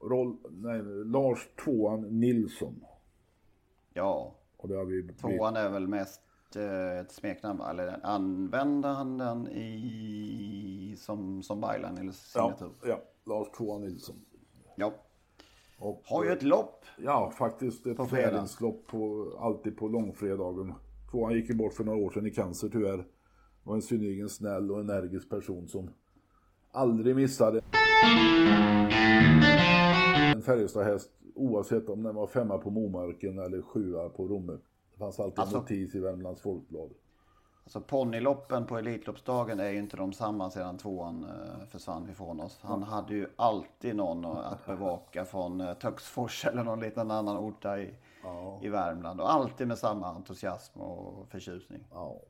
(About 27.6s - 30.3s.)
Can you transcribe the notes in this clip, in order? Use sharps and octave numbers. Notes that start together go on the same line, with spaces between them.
A4
A#3
E3
G#2
A2
D#2
D4
F3
F#4
D3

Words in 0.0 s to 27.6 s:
Roll, nej, Lars Tvåan Nilsson. Ja. Och det har vi... Tvåan är väl mest eh, ett smeknamn va? Eller använder han den i som, som byline eller ja, signatur? ja, Lars Tvåan Nilsson. Ja. Och, Har ju ett lopp. Ja, faktiskt ett tävlingslopp på, alltid på långfredagen. Tvåan gick ju bort för några år sedan i cancer tyvärr. Var en synnerligen snäll och energisk person som aldrig missade